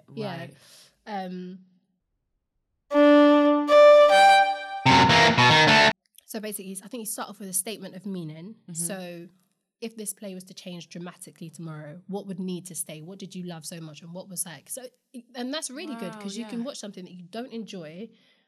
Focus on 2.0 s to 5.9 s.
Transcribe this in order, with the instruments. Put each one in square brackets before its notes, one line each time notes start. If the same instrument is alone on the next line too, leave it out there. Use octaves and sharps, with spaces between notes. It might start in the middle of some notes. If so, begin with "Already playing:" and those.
[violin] D4
D5
G5
[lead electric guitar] F#2 C3
E3 A#3
B2
D#3
D3 A3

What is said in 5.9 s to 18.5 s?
so basically I think you start off with a statement of meaning. Mm-hmm. So if this play was to change dramatically tomorrow, what would need to stay? What did you love so much and what was like? So and that's really good Wow, because you can watch something that you don't enjoy